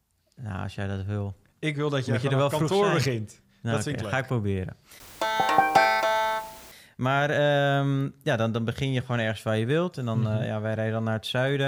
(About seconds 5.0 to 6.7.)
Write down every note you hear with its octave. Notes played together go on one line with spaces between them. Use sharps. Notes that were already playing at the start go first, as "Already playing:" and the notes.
A3
G5
D#3
G5
A3 G5
A3